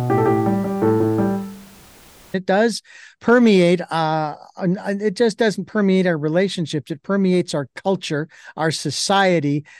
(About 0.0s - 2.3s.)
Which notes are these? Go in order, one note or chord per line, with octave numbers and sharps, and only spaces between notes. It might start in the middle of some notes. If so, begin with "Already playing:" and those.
Already playing: B2
A2 G4
A4
A2 G4
G3
G3
A2 A4
A2
G3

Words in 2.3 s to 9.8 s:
it does permeate. Uh, it just doesn't permeate our relationships; it permeates our culture, our society,